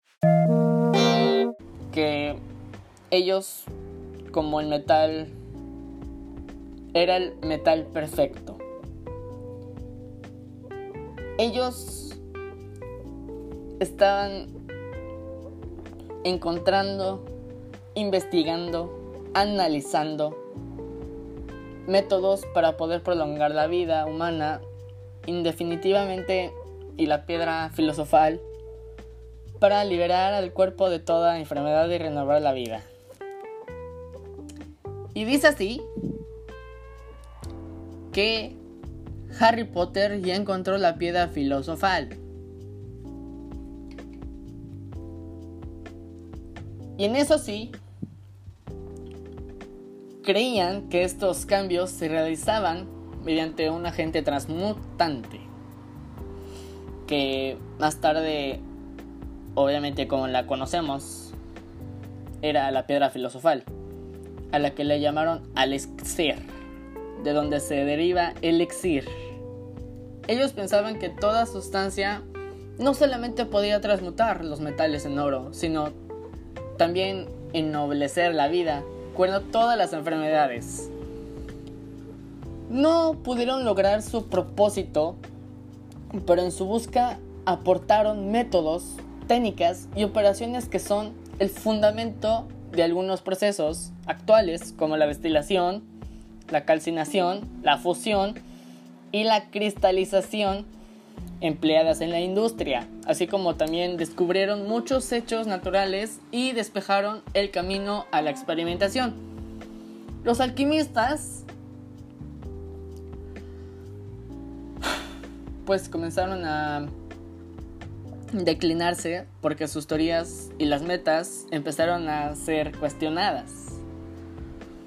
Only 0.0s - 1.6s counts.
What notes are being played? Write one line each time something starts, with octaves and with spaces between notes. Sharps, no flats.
E3 D#5 F5
A#3
G2 C4 G4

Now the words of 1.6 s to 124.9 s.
que ellos como el metal era el metal perfecto. Ellos estaban encontrando, investigando, analizando métodos para poder prolongar la vida humana indefinitivamente y la piedra filosofal para liberar al cuerpo de toda enfermedad y renovar la vida. Y dice así que Harry Potter ya encontró la piedra filosofal. Y en eso sí, creían que estos cambios se realizaban mediante un agente transmutante que más tarde, obviamente como la conocemos, era la piedra filosofal, a la que le llamaron elixir, de donde se deriva elixir. Ellos pensaban que toda sustancia no solamente podía transmutar los metales en oro, sino también ennoblecer la vida todas las enfermedades. No pudieron lograr su propósito, pero en su busca aportaron métodos, técnicas y operaciones que son el fundamento de algunos procesos actuales como la destilación, la calcinación, la fusión y la cristalización empleadas en la industria, así como también descubrieron muchos hechos naturales y despejaron el camino a la experimentación. Los alquimistas pues comenzaron a declinarse porque sus teorías y las metas empezaron a ser cuestionadas.